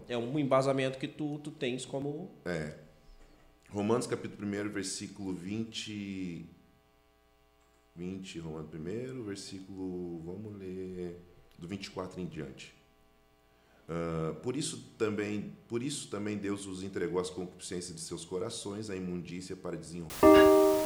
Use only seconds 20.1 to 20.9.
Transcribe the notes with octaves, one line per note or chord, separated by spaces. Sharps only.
D#4 G4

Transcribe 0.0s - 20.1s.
É um embasamento que tu, tu tens como... É. Romanos capítulo 1, versículo 20... 20, Romanos 1, versículo... Vamos ler do 24 em diante. Uh, por isso também, por isso também Deus os entregou às concupiscências de seus corações, à imundícia para